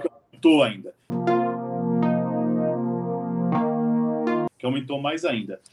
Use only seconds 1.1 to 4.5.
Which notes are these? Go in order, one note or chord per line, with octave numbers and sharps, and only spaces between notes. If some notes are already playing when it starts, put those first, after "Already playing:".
Already playing: C3 F3 A#3
F4
D#4
D#3 A#3
F4